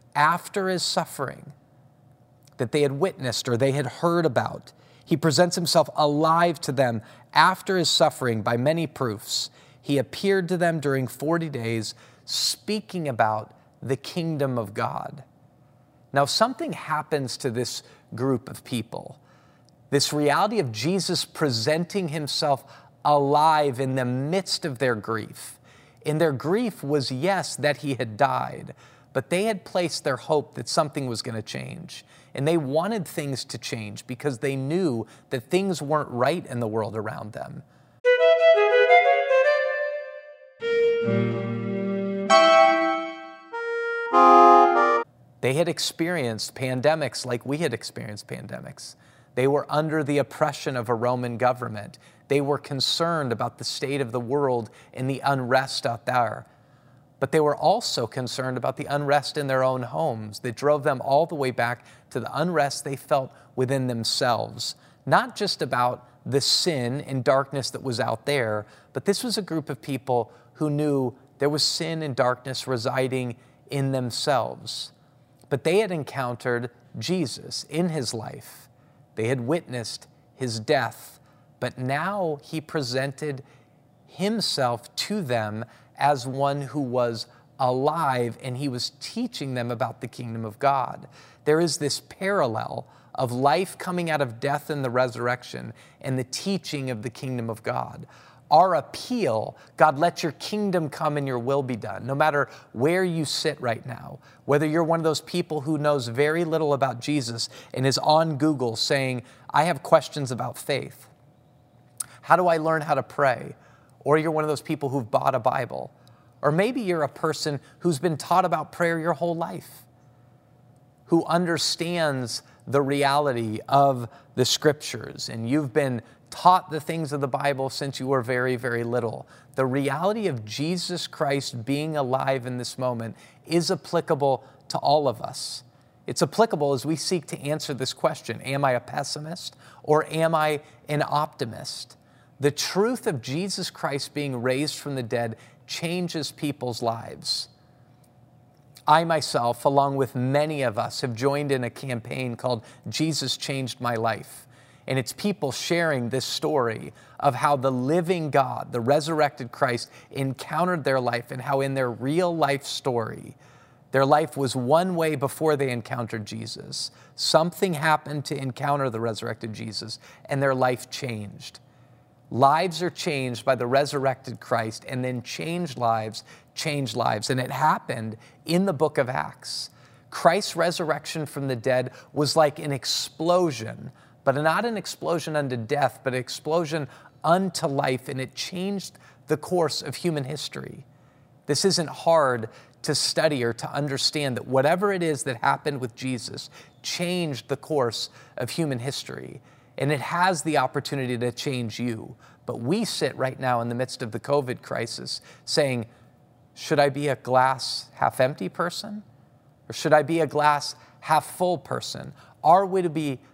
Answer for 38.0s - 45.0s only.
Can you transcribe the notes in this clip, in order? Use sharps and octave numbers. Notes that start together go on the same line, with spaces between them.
B4
E5
E5
G#4
B4
F5
C#5
C5
D5
A#4
A#2 G3
G3
E4 E5 G5 C#6
A#4
C4 F4 G#4
A#4 D5